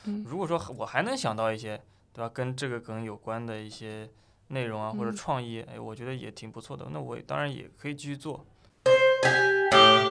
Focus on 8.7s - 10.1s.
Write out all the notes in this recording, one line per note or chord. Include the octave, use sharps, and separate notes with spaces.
C5
G4 G#5
A2 G4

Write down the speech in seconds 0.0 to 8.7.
嗯如果说我还能想到一些，对吧，跟这个梗有关的一些内容啊，或者嗯创意，哎，我觉得也挺不错的。那我当然也可以继续做